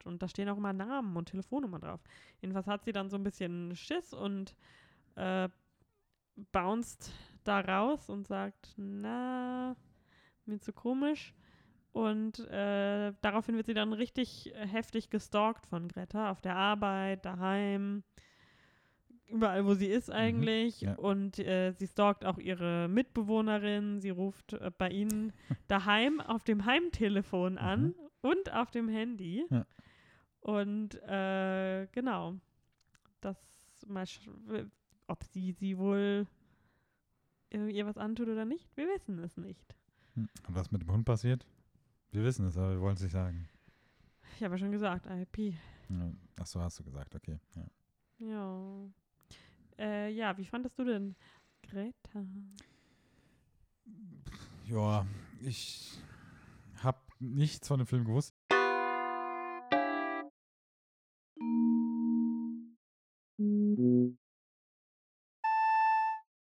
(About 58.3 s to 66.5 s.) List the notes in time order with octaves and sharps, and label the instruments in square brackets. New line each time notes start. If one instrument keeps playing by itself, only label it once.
[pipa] B3 [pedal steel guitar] F4 [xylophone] G4 C#6 A6
[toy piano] D4 C#5 F5 [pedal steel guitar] E4 G4
[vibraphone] A#3 D#4
[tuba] G#3
B2
[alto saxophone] A5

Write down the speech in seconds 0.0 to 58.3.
Und da stehen auch immer Namen und Telefonnummern drauf. Jedenfalls hat sie dann so ein bisschen Schiss und äh, bounced da raus und sagt, na, mir zu komisch. Und äh, daraufhin wird sie dann richtig heftig gestalkt von Greta auf der Arbeit, daheim, überall, wo sie ist eigentlich. ja. Und äh, sie stalkt auch ihre Mitbewohnerin. Sie ruft äh, bei ihnen daheim auf dem Heimtelefon an und auf dem Handy. Ja. Und äh, genau, das mal, ob sie sie wohl ihr was antut oder nicht, wir wissen es nicht. Hm. Und was mit dem Hund passiert? Wir wissen es, aber wir wollen es nicht sagen. Ich habe ja schon gesagt, IP. Ja. Ach so, hast du gesagt, okay. Ja. Ja. Äh, ja, wie fandest du denn Greta? Ja, ich habe nichts von dem Film gewusst.